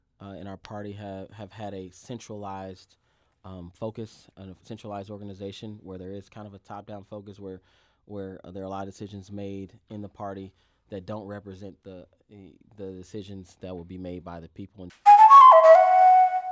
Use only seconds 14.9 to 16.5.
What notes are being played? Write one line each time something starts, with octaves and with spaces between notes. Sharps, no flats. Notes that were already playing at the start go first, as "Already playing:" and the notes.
G#5
A5
C#6
C6
E5
E5
F#5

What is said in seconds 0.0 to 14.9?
uh, in our party have have had a centralized um, focus and a centralized organization where there is kind of a top down focus where where uh, there are a lot of decisions made in the party that don't represent the eh, the decisions that will be made by the people in